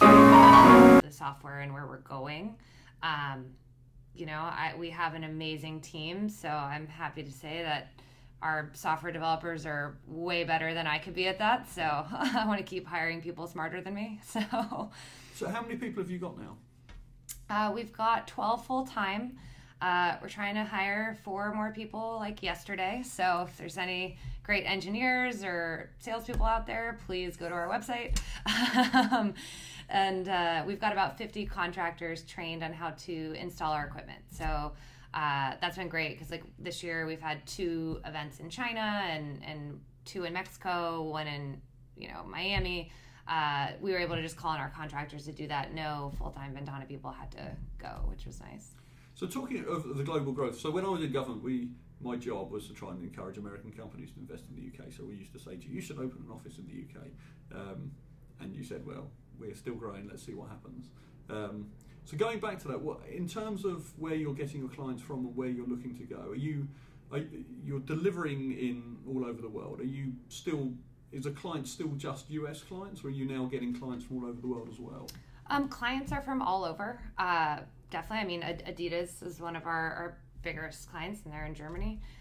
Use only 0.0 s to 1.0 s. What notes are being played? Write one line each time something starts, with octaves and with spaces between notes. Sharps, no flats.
A#2 G#3 C#4 D#6
C#6
A#5
B5
C#6
B2 F#3 A#3 C#4